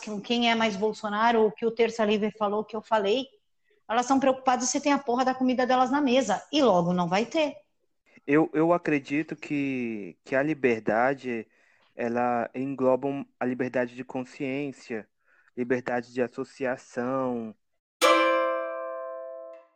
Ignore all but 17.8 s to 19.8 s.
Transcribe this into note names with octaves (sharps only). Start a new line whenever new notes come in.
E4 C5 D5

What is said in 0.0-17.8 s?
com quem é mais Bolsonaro ou o que o Terça Livre falou, que eu falei. Elas estão preocupadas se tem a porra da comida delas na mesa. E logo não vai ter. Eu, eu acredito que, que a liberdade ela engloba a liberdade de consciência, liberdade de associação,